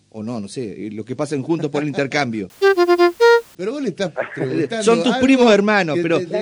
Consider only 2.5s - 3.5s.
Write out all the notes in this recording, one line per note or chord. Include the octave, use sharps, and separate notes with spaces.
G4
F4
F4
F4
A#4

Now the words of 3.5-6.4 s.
pero vos le estás preguntando Son tus primos hermanos, pero